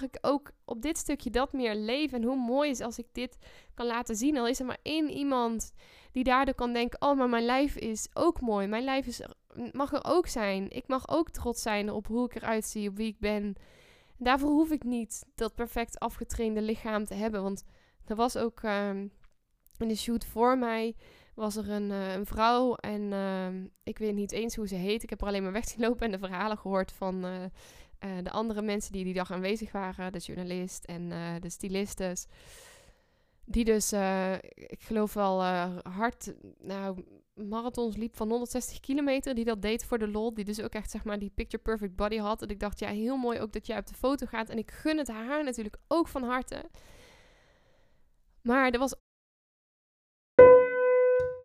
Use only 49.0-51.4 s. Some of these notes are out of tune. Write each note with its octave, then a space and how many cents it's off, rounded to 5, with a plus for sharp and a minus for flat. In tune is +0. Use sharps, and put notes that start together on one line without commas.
B4 +25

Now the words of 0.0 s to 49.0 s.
ik ook op dit stukje dat meer leven. En hoe mooi is als ik dit kan laten zien. Al is er maar één iemand die daardoor kan denken: oh, maar mijn lijf is ook mooi. Mijn lijf is, mag er ook zijn. Ik mag ook trots zijn op hoe ik eruit zie, op wie ik ben. En daarvoor hoef ik niet dat perfect afgetrainde lichaam te hebben. Want er was ook uh, in de shoot voor mij was er een, uh, een vrouw en uh, ik weet niet eens hoe ze heet. Ik heb er alleen maar weg zien lopen en de verhalen gehoord van uh, de andere mensen die die dag aanwezig waren. De journalist en de stylistes. Die dus, ik geloof wel hard, nou, marathons liep van 160 kilometer. Die dat deed voor de lol. Die dus ook echt, zeg maar, die picture perfect body had. En ik dacht, ja, heel mooi ook dat jij op de foto gaat. En ik gun het haar natuurlijk ook van harte. Maar er was